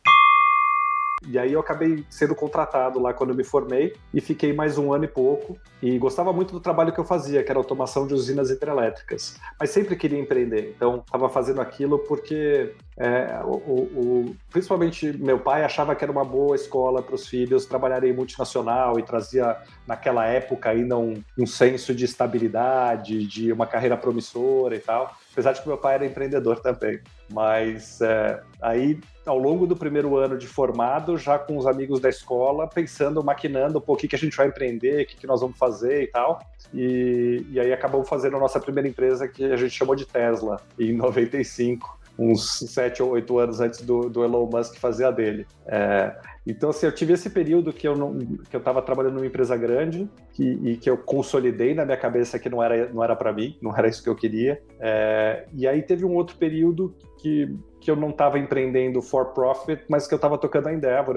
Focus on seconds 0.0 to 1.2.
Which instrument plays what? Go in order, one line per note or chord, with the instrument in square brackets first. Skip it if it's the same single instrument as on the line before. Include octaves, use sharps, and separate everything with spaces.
[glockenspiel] C#6 D6 C7 D#7